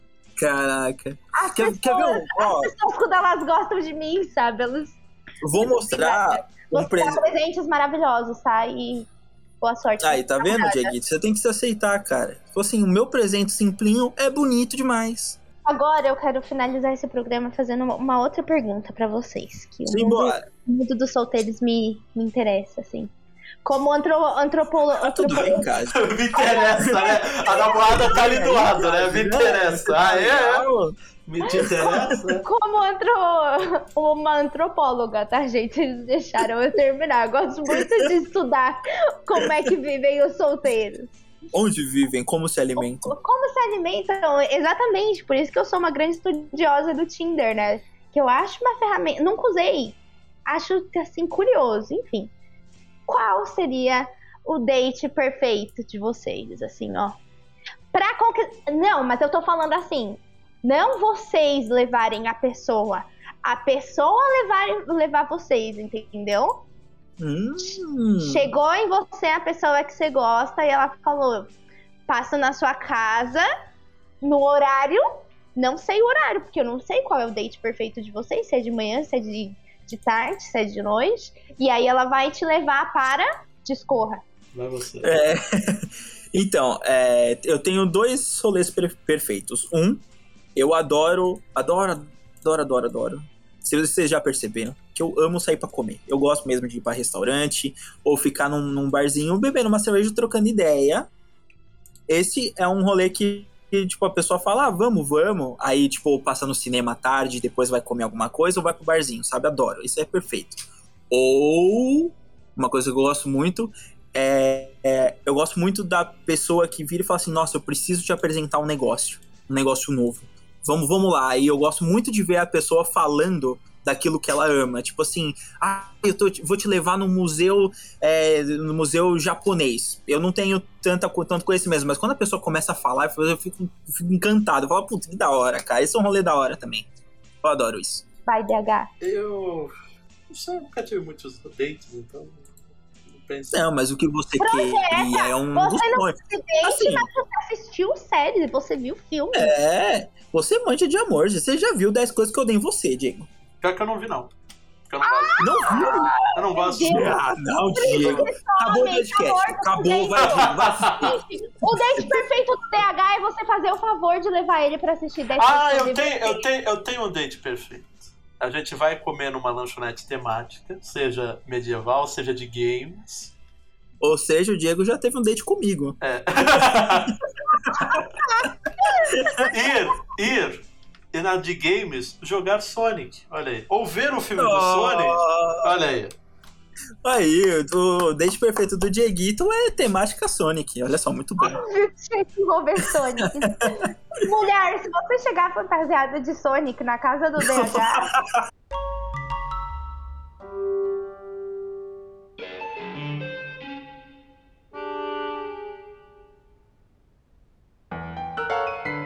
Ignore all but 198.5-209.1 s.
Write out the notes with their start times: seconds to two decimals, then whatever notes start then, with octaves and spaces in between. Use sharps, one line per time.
198.71 G#1 C#5 A#5 C#6
199.14 C#3 D6 B6
199.30 E1 A#5 C#6
199.51 F#1 E6
199.70 C#2
200.40 G3 F#4 G4
200.83 G4 D5
202.39 A#4 C#5
202.61 A5
202.77 F#3 G#4
202.95 D3
203.21 C5
203.62 C#4
204.74 D4 G4 G#4
207.91 E2
208.17 G5
208.37 A#4 E6 F#6
208.49 A4 C#5 F5 F#5 A5 A#5
208.67 D#7
208.85 D3 B4 B6 C7